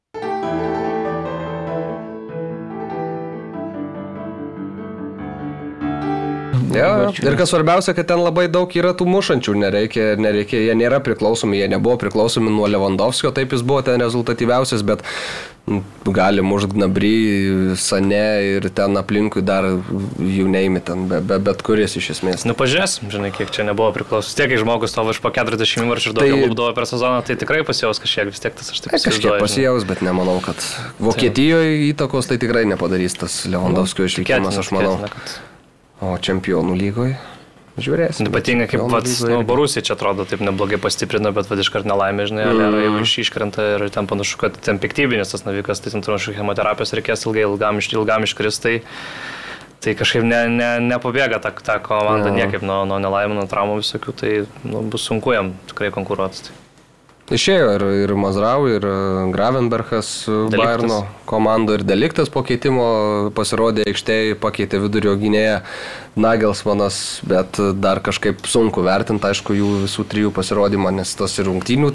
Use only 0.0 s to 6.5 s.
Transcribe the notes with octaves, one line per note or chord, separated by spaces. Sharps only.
A4
A3 G4
E2 E4
A4
A3 G4
A4
A3 G4
E2 D5
E2 C5
C5
E2 A4
E3 E4
A3
A3
E3
A2
A3 G4
A4
E3 G4
E3
A3
G2 E4
D3 D4
G2 D4
A3 E4
D3
G2
A3
G2
D2
D3
D3
D2
D3 G4
D3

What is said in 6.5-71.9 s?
Ja, ir kas svarbiausia, kad ten labai daug yra tų mušančių, nereikia, nereikia, jie nėra priklausomi, jie nebuvo priklausomi nuo Lewandowskio, taip jis buvo ten rezultatyviausias, bet gali mušt Gnabry, Sane ir ten aplinkui dar jų neimi ten, be, be, bet kuris iš esmės. Nu, pažiūrėsim, žinai, kiek čia nebuvo priklausomas. Tiek, kai žmogus tavo iš po 40 minučių ir Tai- daugiau lūpdavo per sezoną, tai tikrai pasijaus kažkiek vis tiek tas aš taip Kažkiek įsivaizduoju, žinai. pasijaus, bet nemanau, kad Vokietijoje įtakos tai tikrai nepadarys tas Lewandowskio išvykimas, aš manau. tikėtina, kad- O čempionų lygoje? Žiūrėsim. Ypatingai kaip pats, nu. Borusija čia atrodo taip neblogai pastiprino, bet vad iškart nelaimė, žinai, mm. Jau iš, iškrenta ir ten panašu, kad ten piktybinis tas navikas, tai ten panašu chemoterapijos reikės ilgai, ilgam, iš- ilgam iškristai. Tai kažkaip ne, ne, nepabėga ta, ta komanda Jo. niekaip nuo, nuo nelaimų, nuo traumų visokių, tai nu, bus sunku jam tikrai konkuruoti. Tai. Išėjo ir, ir Mazrau, ir e, Gravenbergas. Bayerno komando, ir Deliktas po keitimo pasirodė aikštėje, pakeitė vidurio gynėją Nagelsmanas, bet dar kažkaip sunku vertinti, aišku, jų visų trijų pasirodymą, nes tas ir rungtynių